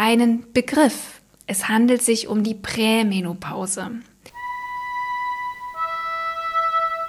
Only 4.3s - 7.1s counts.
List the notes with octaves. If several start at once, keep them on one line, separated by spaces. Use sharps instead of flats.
B5
E5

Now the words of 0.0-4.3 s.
einen Begriff. Es handelt sich um die Prämenopause.